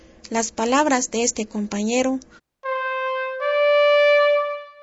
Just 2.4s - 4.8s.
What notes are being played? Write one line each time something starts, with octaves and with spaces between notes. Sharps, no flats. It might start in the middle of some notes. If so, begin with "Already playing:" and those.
C5
D5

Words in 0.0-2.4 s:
Las palabras de este compañero